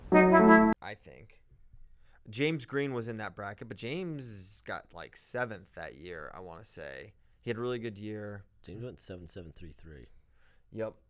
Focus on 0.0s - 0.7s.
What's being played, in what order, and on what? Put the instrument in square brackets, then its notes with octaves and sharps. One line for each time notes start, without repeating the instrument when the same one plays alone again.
[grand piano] F#3 [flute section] D#4
[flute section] E4
[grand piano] A3
[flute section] E4